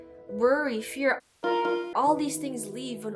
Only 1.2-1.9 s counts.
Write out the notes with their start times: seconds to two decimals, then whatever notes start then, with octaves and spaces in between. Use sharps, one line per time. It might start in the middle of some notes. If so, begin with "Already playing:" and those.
1.44 F4 A#4
1.65 F4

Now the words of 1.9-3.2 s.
all these things leave when